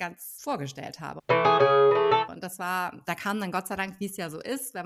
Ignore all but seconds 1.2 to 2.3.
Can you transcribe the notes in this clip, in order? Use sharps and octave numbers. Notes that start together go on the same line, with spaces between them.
E3 A3
G#4
C#3 G#4
E3 A3
A4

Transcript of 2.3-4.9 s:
Und das war, da kam dann Gott sei Dank, wie es ja so ist, wenn